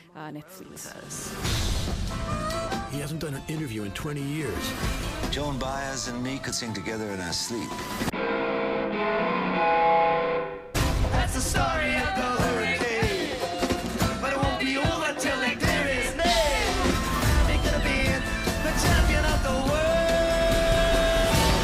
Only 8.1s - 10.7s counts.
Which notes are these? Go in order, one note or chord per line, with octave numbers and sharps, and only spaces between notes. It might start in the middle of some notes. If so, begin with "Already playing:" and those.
G#3 E4 A#4 C5
G#3 A3
F#2 F3 B3 F4 B4
G4 B4 C5 E5 G#5